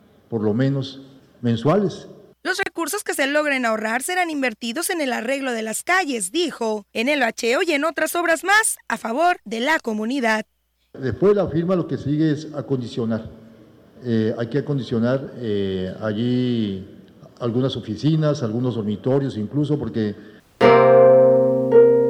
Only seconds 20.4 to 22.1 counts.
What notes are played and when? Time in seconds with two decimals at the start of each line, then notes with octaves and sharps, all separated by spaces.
20.61 C3 A#3 C4 A#4 C5
21.71 A#4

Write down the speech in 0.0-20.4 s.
por lo menos, mensuales. Los recursos que se logren ahorrar serán invertidos en el arreglo de las calles, dijo, en el bacheo y en otras obras más a favor de la comunidad. Después de la firma lo que sigue es acondicionar. Eh, hay que acondicionar eh, allí algunas oficinas, algunos dormitorios incluso, porque